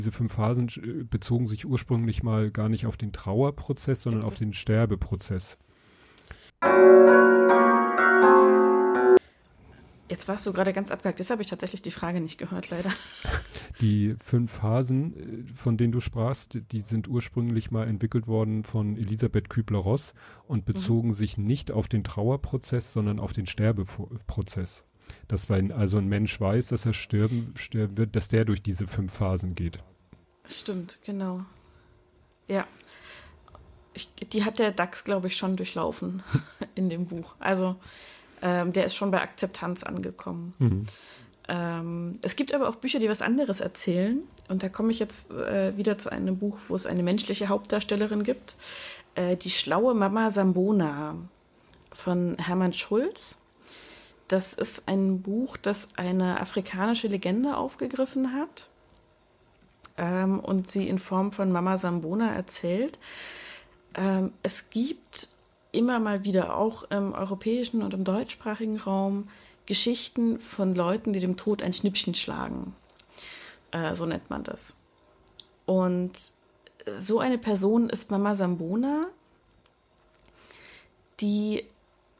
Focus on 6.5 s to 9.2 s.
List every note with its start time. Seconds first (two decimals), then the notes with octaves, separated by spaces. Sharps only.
6.62 A#2 F#3 C#4 E4
7.07 A#4 B4 C#5
7.49 A#3 D#4 G4 C#6
7.98 F#4 E5 F5
8.21 A3 C4 G#4
8.95 B2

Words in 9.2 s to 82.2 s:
Jetzt warst du gerade ganz abgehakt. Jetzt habe ich tatsächlich die Frage nicht gehört, leider. Die fünf Phasen, äh, von denen du sprachst, die sind ursprünglich mal entwickelt worden von Elisabeth Kübler-Ross und bezogen mhm. sich nicht auf den Trauerprozess, sondern auf den Sterbeprozess. Das wenn also ein Mensch weiß, dass er sterben, sterben wird, dass der durch diese fünf Phasen geht. Stimmt, genau. Ja. Ich, die hat der DAX, glaube ich, schon durchlaufen in dem Buch. Also ähm, der ist schon bei Akzeptanz angekommen. Mhm. Ähm, es gibt aber auch Bücher, die was anderes erzählen. Und da komme ich jetzt äh, wieder zu einem Buch, wo es eine menschliche Hauptdarstellerin gibt. Äh, die schlaue Mama Sambona von Hermann Schulz. Das ist ein Buch, das eine afrikanische Legende aufgegriffen hat ähm, und sie in Form von Mama Sambona erzählt. Ähm, es gibt immer mal wieder auch im europäischen und im deutschsprachigen Raum Geschichten von Leuten, die dem Tod ein Schnippchen schlagen. Äh, so nennt man das. Und so eine Person ist Mama Sambona, die